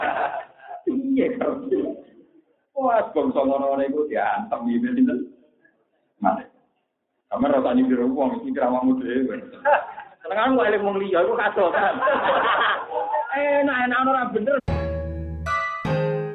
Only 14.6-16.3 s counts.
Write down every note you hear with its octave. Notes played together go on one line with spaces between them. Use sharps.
D#2 A2 E3 C#5 G#5
E5 D6 D#6 F#6 B6
D#3 F3 G#3 D4 G#4 C5 G5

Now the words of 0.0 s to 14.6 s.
Iya kan. Wah, bangsa ngono-ngono iku diantem iki sinten? Mate. Kamar rasa nyindir wong iki kramamu dhewe. Senengan kok eling wong liya iku kado kan. Enak enak ora bener